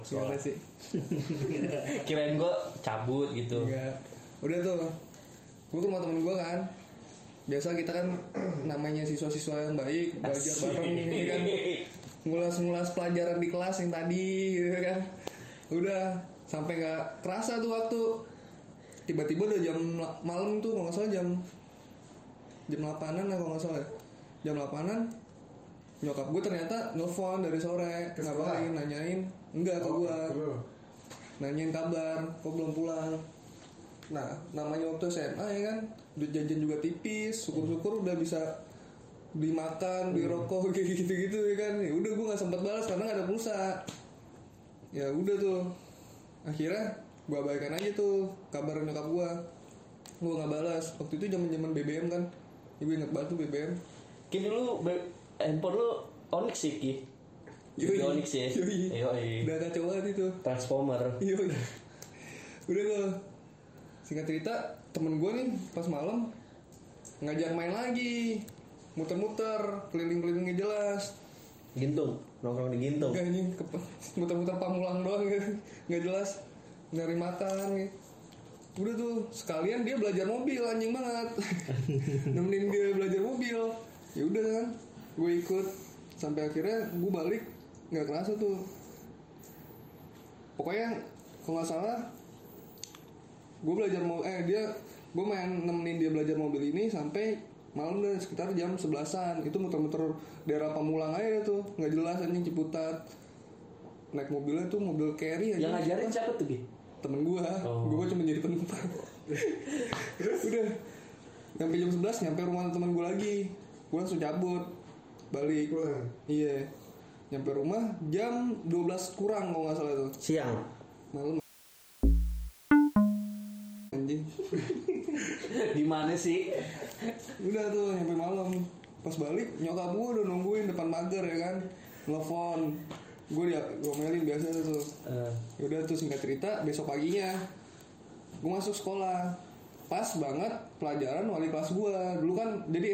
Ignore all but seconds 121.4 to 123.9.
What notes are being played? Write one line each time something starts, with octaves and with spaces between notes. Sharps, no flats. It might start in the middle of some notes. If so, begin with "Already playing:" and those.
A1
D4
G#3